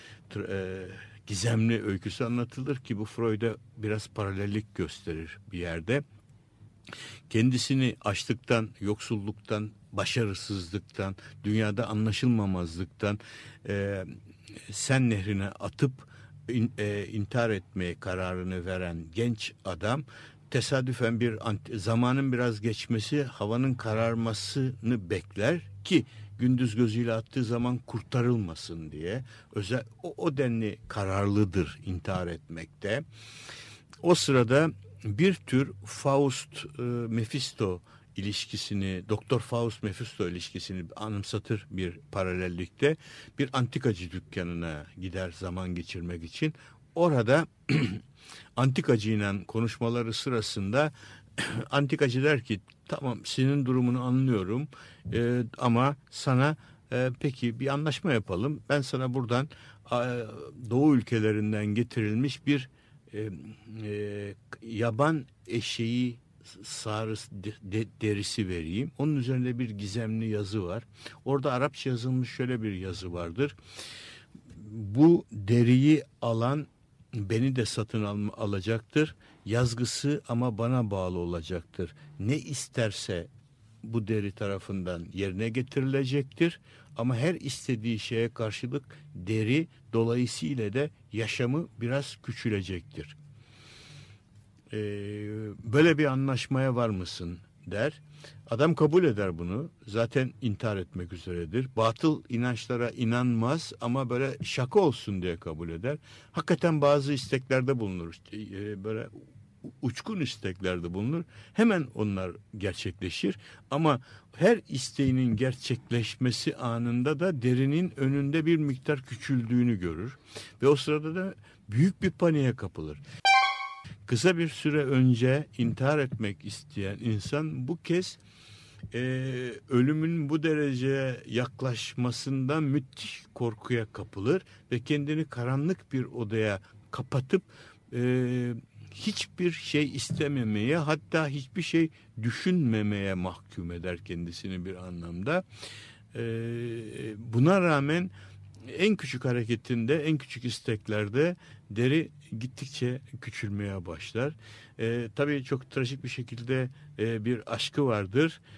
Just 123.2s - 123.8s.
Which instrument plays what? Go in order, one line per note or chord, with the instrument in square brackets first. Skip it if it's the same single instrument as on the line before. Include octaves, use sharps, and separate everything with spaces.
[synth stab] G5
C6
C#6